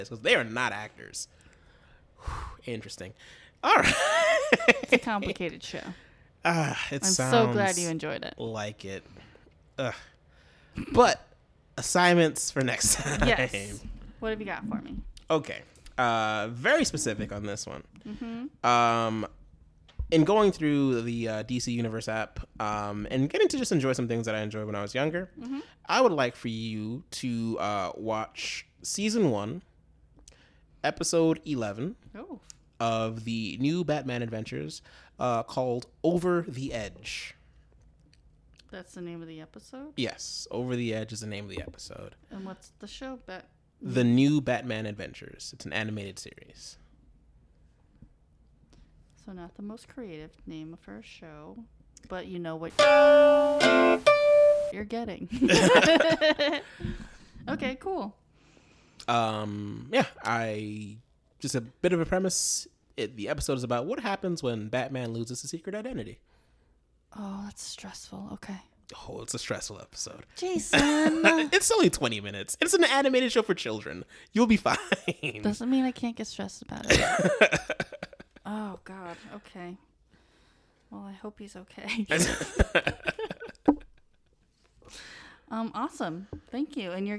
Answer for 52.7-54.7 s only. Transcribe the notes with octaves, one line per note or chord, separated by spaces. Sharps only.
C#4 D4 D5
A3 C4 D4 F4
D5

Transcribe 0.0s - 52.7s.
is because they are not actors. Whew, interesting. All right. It's a complicated show. Ah, it I'm so glad you enjoyed it. like it. Ugh. But assignments for next time. Yes. What have you got for me? Okay. Uh, very specific on this one. Mm-hmm. Um, in going through the uh, DC Universe app um, and getting to just enjoy some things that I enjoyed when I was younger, I would like for you to uh, watch season one, episode 11 Oh. of the new Batman Adventures uh, called Over the Edge. That's the name of the episode. Yes, Over the Edge is the name of the episode. And what's the show? Bat- The new Batman Adventures. It's an animated series. So not the most creative name for a show, but you know what